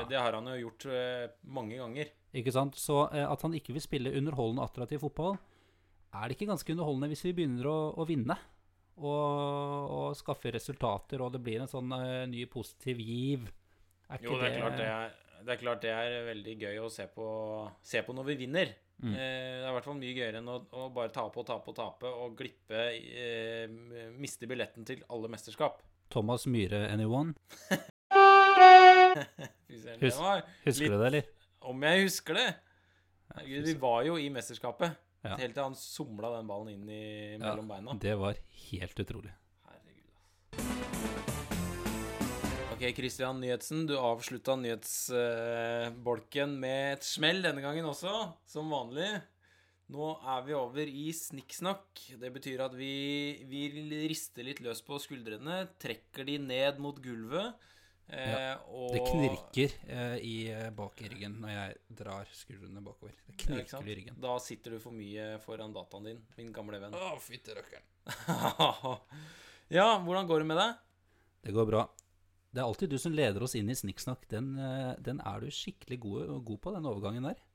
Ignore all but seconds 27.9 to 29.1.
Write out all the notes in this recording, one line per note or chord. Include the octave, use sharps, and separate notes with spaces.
G4
F#4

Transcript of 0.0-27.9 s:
Det har han jo gjort mange ganger. Ikke sant? Så at han ikke vil spille underholdende attraktiv fotball, er det ikke ganske underholdende hvis vi begynner å, å vinne? Og, og skaffe resultater, og det blir en sånn ny positiv giv. Er ikke Jo, det er, klart det, er, det er klart det er veldig gøy å se på, se på når vi vinner. Mm. Eh, det er i hvert fall mye gøyere enn å, å bare tape og tape og tape og glippe eh, Miste billetten til alle mesterskap. Thomas Myhre, anyone?